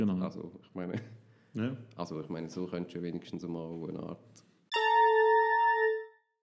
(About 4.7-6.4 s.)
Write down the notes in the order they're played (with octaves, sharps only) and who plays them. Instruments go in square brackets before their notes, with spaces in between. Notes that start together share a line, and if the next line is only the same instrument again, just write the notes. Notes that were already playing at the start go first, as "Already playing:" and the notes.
[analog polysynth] A4 A#5 A6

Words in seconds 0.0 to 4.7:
Genau. Also ich meine, ja. also ich meine, so könntest du wenigstens mal eine Art